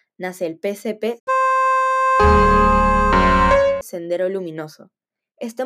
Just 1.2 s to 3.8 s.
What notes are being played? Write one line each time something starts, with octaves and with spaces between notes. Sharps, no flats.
C5
D1 G3 G#4
F#2
C#5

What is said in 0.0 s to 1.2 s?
nace el PCP